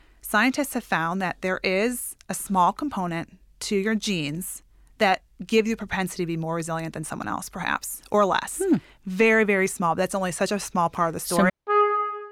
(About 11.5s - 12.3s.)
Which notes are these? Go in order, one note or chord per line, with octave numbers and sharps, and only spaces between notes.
G#4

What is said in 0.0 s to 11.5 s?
scientists have found that there is a small component to your genes that give you propensity to be more resilient than someone else, perhaps, or less. Hmm. Very, very small. That's only such a small part of the story.